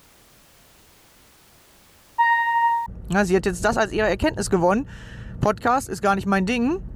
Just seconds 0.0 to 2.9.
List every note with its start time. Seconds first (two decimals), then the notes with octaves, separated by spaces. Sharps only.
2.18 A#5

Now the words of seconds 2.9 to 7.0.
Ja, sie hat jetzt das als ihre Erkenntnis gewonnen. Podcast ist gar nicht mein Ding.